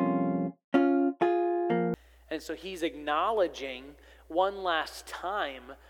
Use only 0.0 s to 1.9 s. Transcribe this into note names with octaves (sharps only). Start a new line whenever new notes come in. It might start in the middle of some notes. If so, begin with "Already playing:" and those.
Already playing: F2 C3 G3 A#3 C#4 F4
C#4 F4
F4 G#4
F3 A#3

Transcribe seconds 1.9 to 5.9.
And so he's acknowledging one last time